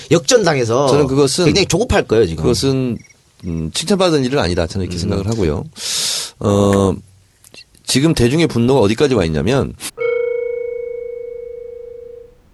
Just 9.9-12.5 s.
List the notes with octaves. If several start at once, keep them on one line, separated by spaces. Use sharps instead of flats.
A#4 B4 C#7